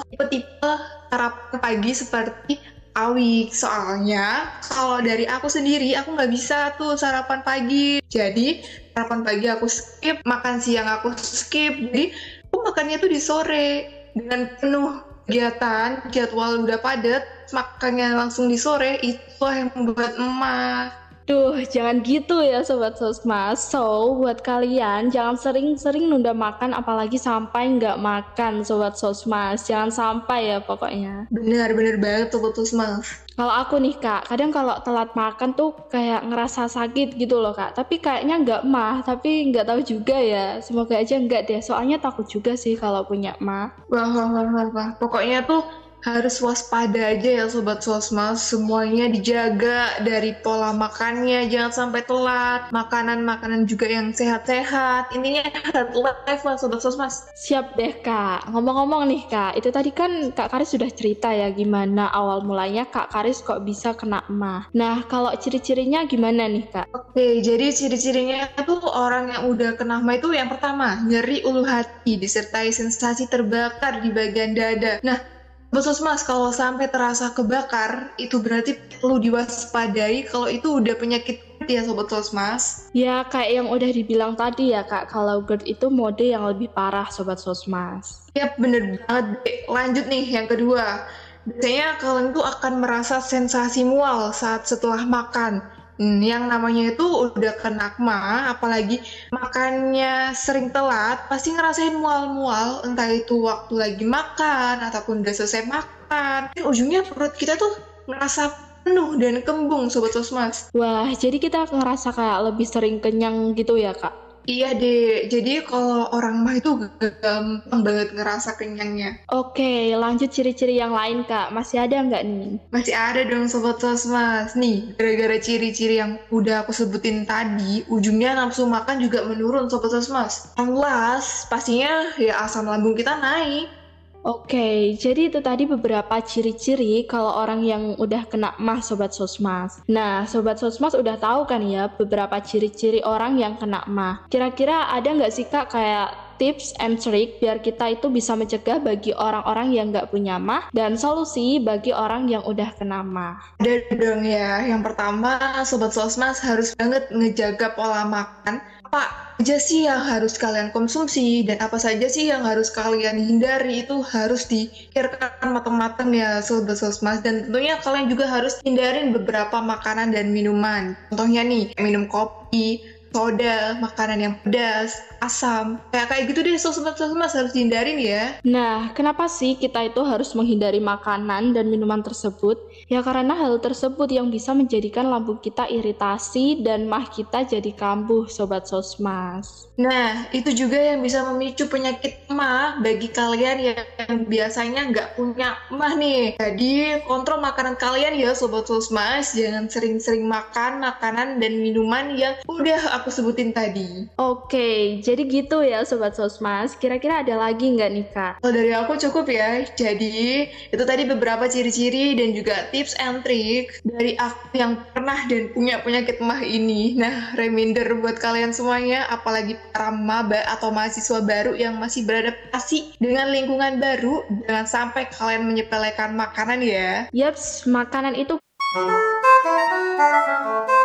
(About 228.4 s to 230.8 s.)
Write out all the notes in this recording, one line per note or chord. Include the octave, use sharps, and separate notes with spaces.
C#6
F#3
A4
C5
E4
A#5
F#4
D4
E5
C#4
A3
C5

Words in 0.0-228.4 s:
tipe-tipe sarapan pagi seperti Awi. Soalnya, kalau dari aku sendiri, aku nggak bisa tuh sarapan pagi. Jadi, sarapan pagi aku skip, makan siang aku skip. Jadi, aku makannya tuh di sore. Dengan penuh kegiatan, jadwal udah padat, makannya langsung di sore, itu yang membuat emas. Duh, jangan gitu ya Sobat Sosmas. So, buat kalian jangan sering-sering nunda makan apalagi sampai nggak makan Sobat Sosmas. Jangan sampai ya pokoknya. Benar-benar banget Sobat Sosmas. Kalau aku nih kak, kadang kalau telat makan tuh kayak ngerasa sakit gitu loh kak. Tapi kayaknya nggak mah, tapi nggak tahu juga ya. Semoga aja nggak deh. Soalnya takut juga sih kalau punya mah. Wah, wah, wah, wah, wah. Pokoknya tuh harus waspada aja ya Sobat Sosmas. Semuanya dijaga dari pola makannya, jangan sampai telat. Makanan-makanan juga yang sehat-sehat. Intinya health life lah Sobat Sosmas. Siap deh Kak. Ngomong-ngomong nih Kak, itu tadi kan Kak Karis sudah cerita ya gimana awal mulanya Kak Karis kok bisa kena mah. Nah, kalau ciri-cirinya gimana nih Kak? Oke, jadi ciri-cirinya tuh orang yang udah kena mah itu yang pertama, nyeri ulu hati disertai sensasi terbakar di bagian dada. Nah, Mas, kalau sampai terasa kebakar, itu berarti perlu diwaspadai kalau itu udah penyakit ya Sobat Sosmas. Ya, kayak yang udah dibilang tadi ya Kak, kalau GERD itu mode yang lebih parah Sobat Sosmas. Yap, bener banget. Lanjut nih, yang kedua. Biasanya kalian tuh akan merasa sensasi mual saat setelah makan Hmm, yang namanya itu udah kena akma, apalagi makannya sering telat, pasti ngerasain mual-mual, entah itu waktu lagi makan ataupun udah selesai makan. Ujungnya perut kita tuh ngerasa penuh dan kembung, Sobat Sosmas. Wah, jadi kita ngerasa kayak lebih sering kenyang gitu ya, Kak? Iya deh, jadi kalau orang mah itu gampang banget ngerasa kenyangnya. Oke, lanjut ciri-ciri yang lain kak, masih ada nggak nih? Masih ada dong Sobat Sosmas. Nih, gara-gara ciri-ciri yang udah aku sebutin tadi, ujungnya nafsu makan juga menurun Sobat Sosmas. Yang las, pastinya ya asam lambung kita naik. Oke, jadi itu tadi beberapa ciri-ciri kalau orang yang udah kena mah Sobat Sosmas. Nah, Sobat Sosmas udah tahu kan ya beberapa ciri-ciri orang yang kena mah. Kira-kira ada nggak sih Kak kayak tips and trick biar kita itu bisa mencegah bagi orang-orang yang nggak punya mah dan solusi bagi orang yang udah kena mah? Ada dong ya. Yang pertama, Sobat Sosmas harus banget ngejaga pola makan apa aja sih yang harus kalian konsumsi dan apa saja sih yang harus kalian hindari? Itu harus dipikirkan matang-matang ya sobat sosmas dan tentunya kalian juga harus hindarin beberapa makanan dan minuman. Contohnya nih minum kopi soda, makanan yang pedas, asam. Kayak kayak gitu deh, sobat-sobat harus dihindarin ya. Nah, kenapa sih kita itu harus menghindari makanan dan minuman tersebut? Ya karena hal tersebut yang bisa menjadikan lambung kita iritasi dan mah kita jadi kambuh, sobat sosmas. Nah, itu juga yang bisa memicu penyakit mah bagi kalian yang biasanya nggak punya mah nih. Jadi, kontrol makanan kalian ya, sobat sosmas. Jangan sering-sering makan makanan dan minuman yang udah aku sebutin tadi. Oke, jadi gitu ya Sobat Sosmas. Kira-kira ada lagi nggak nih Kak? Kalau dari aku cukup ya. Jadi itu tadi beberapa ciri-ciri dan juga tips and trick dari aku yang pernah dan punya penyakit mah ini. Nah, reminder buat kalian semuanya, apalagi para maba atau mahasiswa baru yang masih beradaptasi dengan lingkungan baru, jangan sampai kalian menyepelekan makanan ya. Yaps, makanan itu